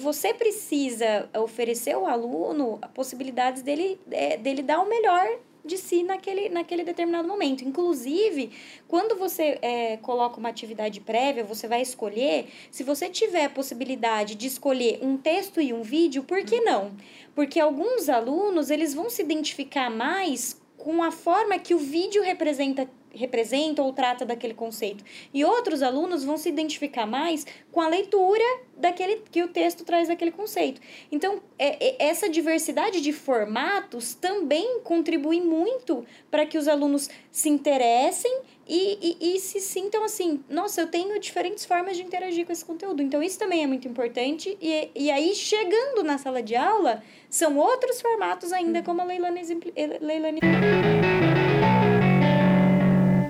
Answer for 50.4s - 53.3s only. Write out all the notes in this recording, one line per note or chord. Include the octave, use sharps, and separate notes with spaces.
C#3 F#3 E4
A4
G#4
F#4
A2 E3 G#4
F#4
C#3 E3 E4
F#4
G#4
B2 F#3 A4
G#4
C#3 F#3 F#4
D4
C#3 F#3
C#3 F#3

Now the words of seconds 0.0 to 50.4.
você precisa oferecer ao aluno possibilidades dele, é, dele dar o melhor de si naquele, naquele determinado momento. Inclusive, quando você é, coloca uma atividade prévia, você vai escolher. Se você tiver a possibilidade de escolher um texto e um vídeo, por que não? Porque alguns alunos eles vão se identificar mais com a forma que o vídeo representa representa ou trata daquele conceito. E outros alunos vão se identificar mais com a leitura daquele que o texto traz daquele conceito. Então, é, é, essa diversidade de formatos também contribui muito para que os alunos se interessem e, e, e se sintam assim, nossa, eu tenho diferentes formas de interagir com esse conteúdo. Então, isso também é muito importante. E, e aí, chegando na sala de aula, são outros formatos ainda, uhum. como a Leilani, Leilani